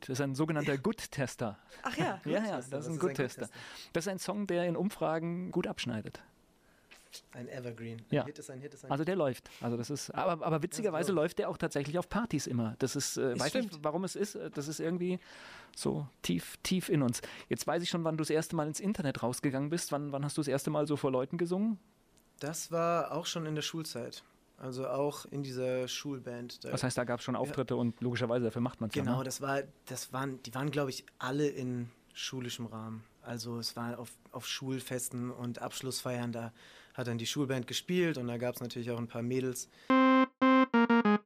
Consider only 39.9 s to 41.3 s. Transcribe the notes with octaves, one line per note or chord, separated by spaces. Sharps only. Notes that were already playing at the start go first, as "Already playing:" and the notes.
Already playing: C4
C4
A#3
A#3
G#3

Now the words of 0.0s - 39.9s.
Das ist ein sogenannter Good-Tester. Ach ja. Ja, ja, das ist ein Good-Tester. Das ist ein Song, der in Umfragen gut abschneidet. Ein Evergreen. Ein Ja. Hit ist ein Hit ist ein Also der läuft. Also das ist, aber, aber witzigerweise ich. läuft der auch tatsächlich auf Partys immer. Das ist, äh, weiß nicht, warum es ist. äh, Das ist irgendwie so tief, tief in uns. Jetzt weiß ich schon, wann du das erste Mal ins Internet rausgegangen bist. Wann, wann hast du das erste Mal so vor Leuten gesungen? Das war auch schon in der Schulzeit. Also auch in dieser Schulband. Da Das heißt, da gab es schon Auftritte und logischerweise dafür macht man es Genau, ja. Ne? das war, das waren, die waren, glaube ich, alle in schulischem Rahmen. Also es war auf, auf Schulfesten und Abschlussfeiern, da hat dann die Schulband gespielt und da gab es natürlich auch ein paar Mädels,